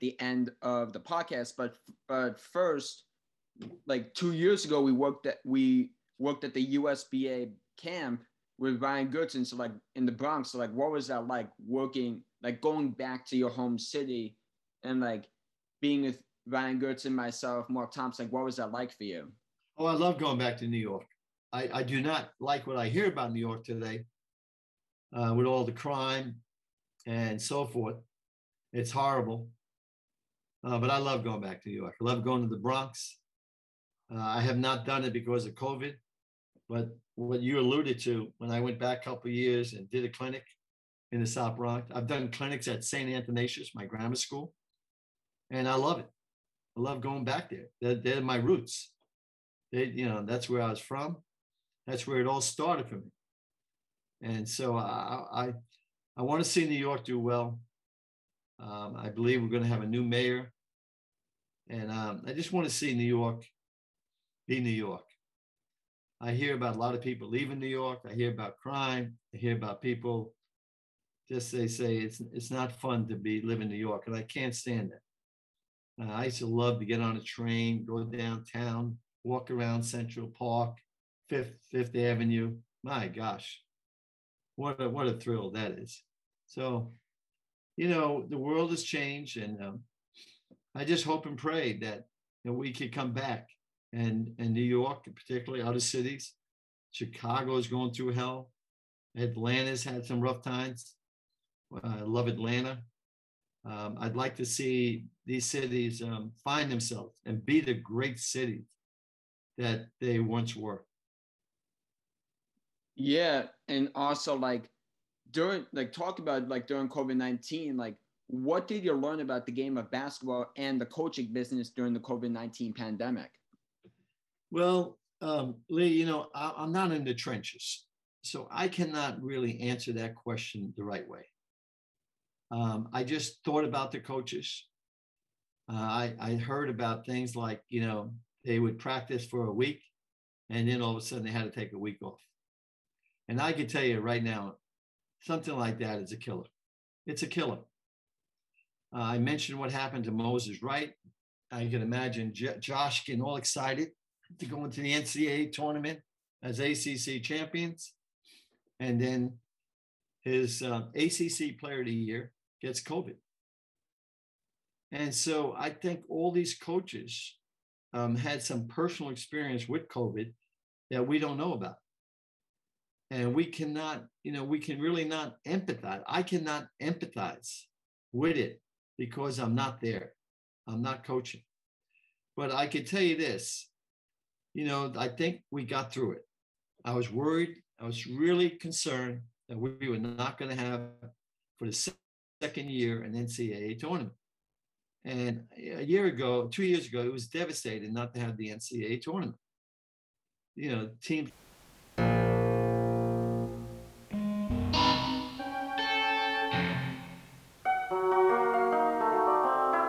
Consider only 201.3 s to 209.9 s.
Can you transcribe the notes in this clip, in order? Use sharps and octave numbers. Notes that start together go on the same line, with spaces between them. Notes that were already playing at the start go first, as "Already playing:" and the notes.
A#1
G#3
B1 F#2 B3
C4 D#4 B4
C#4 G5
A4
F2 C3
F#5
F#3
F#4
A#3
F5
D#4
A3
F#4
D5
C4
E4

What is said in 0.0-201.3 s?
the end of the podcast. But but first, like two years ago, we worked at we worked at the USBA camp with Ryan Goodson. So like in the Bronx. So like, what was that like working, like going back to your home city and like being with Ryan Goodson, myself, Mark Thompson? Like, what was that like for you? Oh, I love going back to New York. I, I do not like what I hear about New York today uh, with all the crime and so forth. It's horrible. Uh, but I love going back to New York. I love going to the Bronx. Uh, I have not done it because of COVID, but what you alluded to when I went back a couple years and did a clinic in the South Bronx, I've done clinics at St. Athanasius, my grammar school, and I love it. I love going back there. They're, they're my roots. They, you know, that's where I was from. That's where it all started for me. And so I, I, I want to see New York do well. Um, I believe we're going to have a new mayor, and um, I just want to see New York be New York. I hear about a lot of people leaving New York. I hear about crime. I hear about people just they say it's it's not fun to be live in New York, and I can't stand it. Uh, I used to love to get on a train, go downtown, walk around Central Park, Fifth Fifth Avenue. My gosh, what a what a thrill that is. So, you know, the world has changed, and um, I just hope and pray that you know, we could come back and, and New York, particularly other cities. Chicago is going through hell. Atlanta's had some rough times. Uh, I love Atlanta. Um, I'd like to see these cities um, find themselves and be the great cities that they once were. Yeah, and also like during like talk about like during COVID nineteen, like what did you learn about the game of basketball and the coaching business during the COVID nineteen pandemic? Well, um, Lee, you know, I, am not in the trenches, so I cannot really answer that question the right way. Um, I just thought about the coaches. Uh, I, I heard about things like, you know, they would practice for a week and then all of a sudden they had to take a week off. And I can tell you right now, something like that is a killer. It's a killer. Uh, I mentioned what happened to Moses Wright. I can imagine J- Josh getting all excited to go into the NCAA tournament as ACC champions. And then his uh, ACC Player of the Year, gets COVID. And so I think all these coaches um, had some personal experience with COVID that we don't know about. And we cannot, you know, we can really not empathize. I cannot empathize with it because I'm not there. I'm not coaching. But I can tell you this, you know, I think we got through it. I was worried. I was really concerned that we were not going to have for the second year an NCAA tournament. And a year ago, two years ago, it was devastating not to have the NCAA tournament. You know, teams